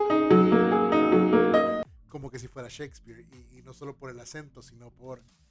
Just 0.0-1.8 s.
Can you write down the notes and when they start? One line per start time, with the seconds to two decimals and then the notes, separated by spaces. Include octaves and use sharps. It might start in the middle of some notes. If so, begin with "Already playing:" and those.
Already playing: G#4
0.10 D#4
0.31 F#3
0.52 A#3
0.72 G#4
0.92 D#4
1.12 F#3
1.33 A#3
1.54 D#5